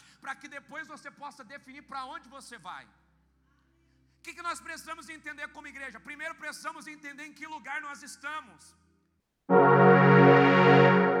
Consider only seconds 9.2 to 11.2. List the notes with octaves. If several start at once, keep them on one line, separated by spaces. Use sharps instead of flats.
C#3 F#3 A#4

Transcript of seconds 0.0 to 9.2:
para que depois você possa definir para onde você vai. que, que nós precisamos entender como igreja? Primeiro precisamos entender em que lugar nós estamos.